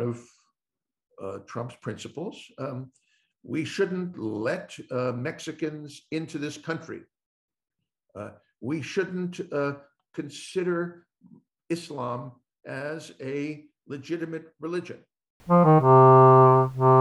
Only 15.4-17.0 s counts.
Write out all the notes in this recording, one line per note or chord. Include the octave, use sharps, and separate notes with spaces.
F3
D#3
C3
C3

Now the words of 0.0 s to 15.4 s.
of uh, Trump's principles um, we shouldn't let uh, Mexicans into this country. Uh, we shouldn't uh, consider Islam as a legitimate religion.